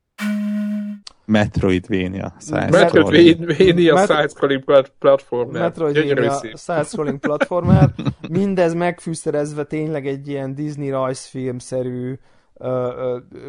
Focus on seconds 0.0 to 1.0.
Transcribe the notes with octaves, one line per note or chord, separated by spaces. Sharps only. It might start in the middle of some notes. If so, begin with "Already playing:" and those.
G#3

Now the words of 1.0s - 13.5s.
Metroidvania. Metroidvania Met- side-scrolling platformer. Metroidvania side-scrolling platformer. Mindez megfűszerezve tényleg egy ilyen Disney rajzfilm-szerű uh, uh,